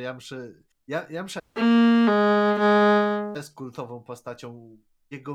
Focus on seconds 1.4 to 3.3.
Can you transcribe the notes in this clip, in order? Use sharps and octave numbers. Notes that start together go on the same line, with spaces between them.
A#3
G#3
G#3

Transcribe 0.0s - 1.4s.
Jamszy, ja, Jamsza